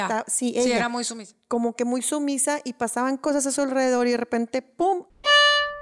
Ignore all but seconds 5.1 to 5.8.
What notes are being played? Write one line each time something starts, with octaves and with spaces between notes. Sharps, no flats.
D5